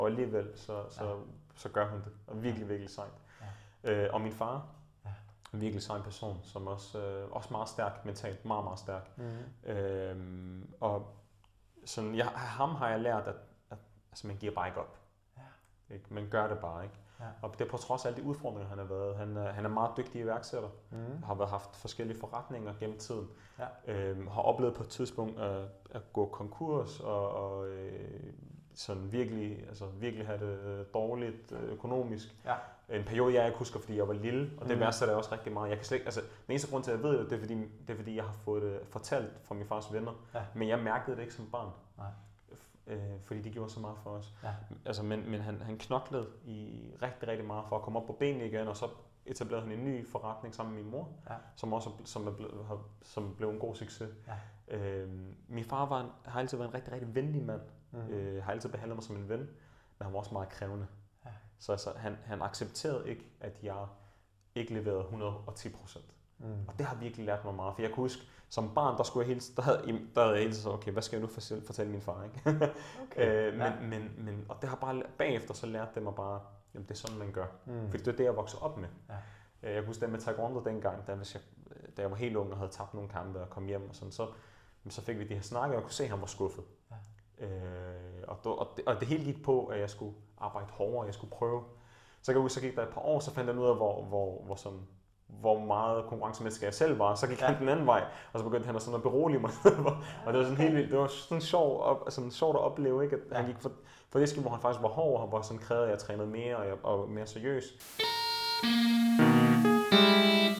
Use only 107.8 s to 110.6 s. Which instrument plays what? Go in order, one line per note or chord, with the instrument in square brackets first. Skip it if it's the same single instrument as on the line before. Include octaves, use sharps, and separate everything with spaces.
[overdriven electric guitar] A4 A#5
A#3
[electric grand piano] B2 D#3
G#4
[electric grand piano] G3 G#3 [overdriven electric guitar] E4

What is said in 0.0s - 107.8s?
Og alligevel, så, så, ja. så gør hun det. Og virkelig, virkelig sejt. Ja. Øh, og min far, virkelig sej person, som også, øh, også meget stærk mentalt, meget, meget stærk. Mm-hmm. Øh, og sådan, jeg, ham har jeg lært, at, at altså, man giver bare ikke op. Ikke? Man gør det bare ikke. Ja. Og det er på trods af alle de udfordringer, han har været. Han, er, han er meget dygtig iværksætter. Mm. Har været, haft forskellige forretninger gennem tiden. Ja. Øhm, har oplevet på et tidspunkt at, at gå konkurs og, og øh, sådan virkelig, altså virkelig have det øh, dårligt øh, økonomisk. Ja. En periode, jeg ikke husker, fordi jeg var lille, og det mm. værste er også rigtig meget. Jeg kan slet ikke, altså, den eneste grund til, at jeg ved det, det er, fordi, det er, fordi jeg har fået det fortalt fra min fars venner. Ja. Men jeg mærkede det ikke som barn. Nej øh, fordi de gjorde så meget for os. Ja. Altså, men men han, han knoklede i rigtig, rigtig meget for at komme op på benene igen, og så etablerede han en ny forretning sammen med min mor, ja. som også som er blevet, har, som blev en god succes. Ja. Øh, min far var en, har altid været en rigtig, rigtig venlig mand. Mm. Øh, har altid behandlet mig som en ven, men han var også meget krævende. Så altså, han, han accepterede ikke, at jeg ikke leverede 110 procent. Mm. Og det har virkelig lært mig meget, for jeg kan huske, som barn, der, skulle jeg hele, der, havde, der havde jeg hele tiden okay, hvad skal jeg nu fortælle, fortælle min far, ikke? Okay. øh, men, ja. men, men, og det har bare, bagefter så lærte det mig bare, jamen det er sådan, man gør. Mm. Fordi det er det, jeg voksede op med. Ja. Øh, jeg kan huske det med taekwondo dengang, da, hvis jeg, da jeg var helt ung og havde tabt nogle kampe og kom hjem og sådan, så, så fik vi de her snakke, og jeg kunne se, at han var skuffet. Ja. Øh, og, og, det, og det hele gik på, at jeg skulle arbejde hårdere, jeg skulle prøve. Så jeg kan huske, så gik der et par år, så fandt jeg ud af, hvor, hvor, hvor sådan, hvor meget konkurrencemenneske jeg selv var. Så gik ja. han den anden vej, og så begyndte han at, sådan at berolige mig. og det var sådan helt det var sådan sjovt, op, sådan sjovt at opleve, ikke? at ja. han gik for, for det hvor han faktisk var hård, og hvor sådan krævede, at jeg trænede mere og, jeg, og mere seriøs.